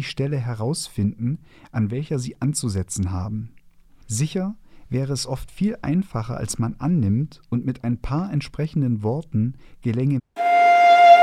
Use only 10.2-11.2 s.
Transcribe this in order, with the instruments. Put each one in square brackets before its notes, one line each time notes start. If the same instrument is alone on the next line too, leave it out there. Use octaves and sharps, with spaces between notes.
[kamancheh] F5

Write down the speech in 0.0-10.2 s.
Stelle herausfinden, an welcher sie anzusetzen haben. Sicher wäre es oft viel einfacher, als man annimmt, und mit ein paar entsprechenden Worten gelänge